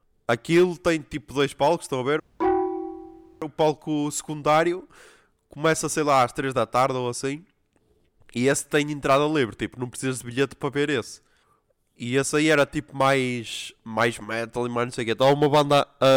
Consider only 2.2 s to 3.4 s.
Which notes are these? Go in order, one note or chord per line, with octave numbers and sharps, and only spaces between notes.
E4 F#4 F#5 G5